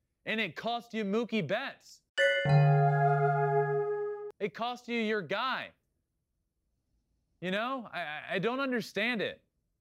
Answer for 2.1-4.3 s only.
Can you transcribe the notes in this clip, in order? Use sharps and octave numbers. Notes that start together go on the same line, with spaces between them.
C#5 F#6 A6 B6 C7 F#7
D3 G#4 F5 G5